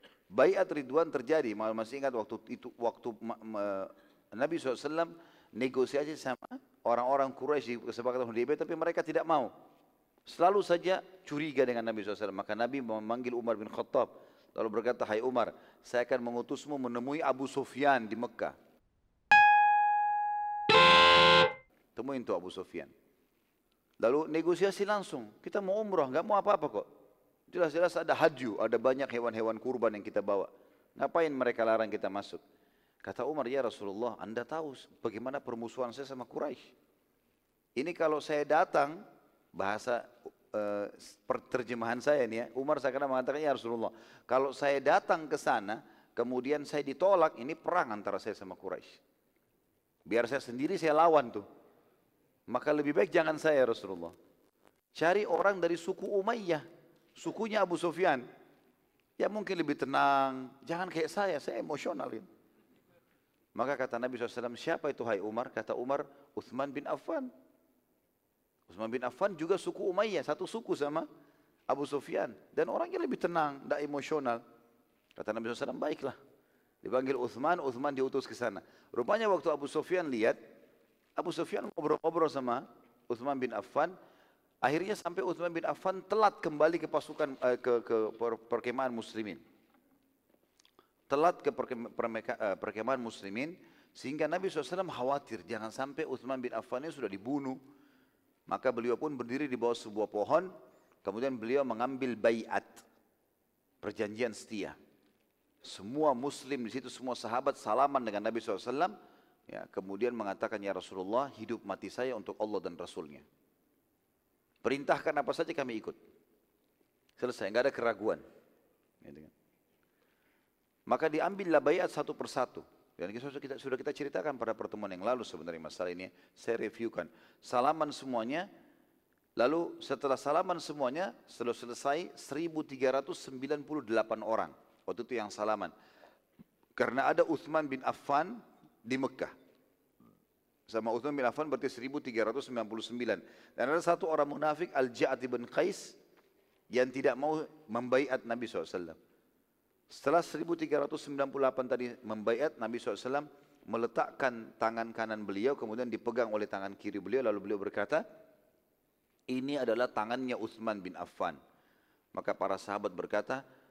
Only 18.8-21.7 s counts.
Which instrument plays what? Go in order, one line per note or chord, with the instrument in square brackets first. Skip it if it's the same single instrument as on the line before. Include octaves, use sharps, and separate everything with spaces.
[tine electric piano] G#5
[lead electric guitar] A4 C5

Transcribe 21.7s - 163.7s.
Temuin tuh Abu Sufyan. Lalu negosiasi langsung. Kita mau umrah, nggak mau apa-apa kok. Jelas-jelas ada hadyu, ada banyak hewan-hewan kurban yang kita bawa. Ngapain mereka larang kita masuk? Kata Umar, ya Rasulullah, anda tahu bagaimana permusuhan saya sama Quraisy. Ini kalau saya datang, bahasa uh, terjemahan saya nih ya, Umar saya kena mengatakan, ya Rasulullah, kalau saya datang ke sana, kemudian saya ditolak, ini perang antara saya sama Quraisy. Biar saya sendiri saya lawan tuh. Maka lebih baik jangan saya Rasulullah. Cari orang dari suku Umayyah, sukunya Abu Sufyan. Ya mungkin lebih tenang, jangan kayak saya, saya emosional. Maka kata Nabi SAW, siapa itu hai Umar? Kata Umar, Uthman bin Affan. Uthman bin Affan juga suku Umayyah, satu suku sama Abu Sufyan. Dan orangnya lebih tenang, tidak emosional. Kata Nabi SAW, baiklah. Dipanggil Uthman, Uthman diutus ke sana. Rupanya waktu Abu Sufyan lihat, Abu Sufyan ngobrol-ngobrol sama Uthman bin Affan, akhirnya sampai Uthman bin Affan telat kembali ke pasukan eh, ke, ke perkemahan muslimin telat ke eh, perkemahan muslimin sehingga Nabi SAW khawatir jangan sampai Uthman bin Affan sudah dibunuh. Maka beliau pun berdiri di bawah sebuah pohon, kemudian beliau mengambil bayat, perjanjian setia. Semua muslim di situ, semua sahabat salaman dengan Nabi SAW, ya, kemudian mengatakan, Ya Rasulullah, hidup mati saya untuk Allah dan Rasulnya. Perintahkan apa saja kami ikut. Selesai, nggak ada keraguan. Kan. Maka diambillah bayat satu persatu. Dan kita, sudah kita ceritakan pada pertemuan yang lalu sebenarnya masalah ini. Saya reviewkan. Salaman semuanya. Lalu setelah salaman semuanya, setelah selesai 1398 orang. Waktu itu yang salaman. Karena ada Uthman bin Affan di Mekah. Sama Uthman bin Affan berarti 1399. Dan ada satu orang munafik Al-Ja'ad bin Qais yang tidak mau membaiat Nabi SAW. Setelah 1398 tadi membayat Nabi SAW meletakkan tangan kanan beliau kemudian dipegang oleh tangan kiri beliau lalu beliau berkata ini adalah tangannya Uthman bin Affan. Maka para sahabat berkata